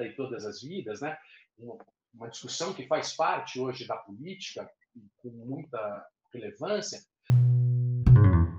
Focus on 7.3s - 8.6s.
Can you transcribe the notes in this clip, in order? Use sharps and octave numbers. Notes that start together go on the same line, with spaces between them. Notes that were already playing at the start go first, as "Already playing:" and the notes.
Already playing: B2
B2
G#2
F#2
E2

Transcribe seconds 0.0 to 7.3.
e todas as vidas, né? Uma discussão que faz parte hoje da política com muita relevância.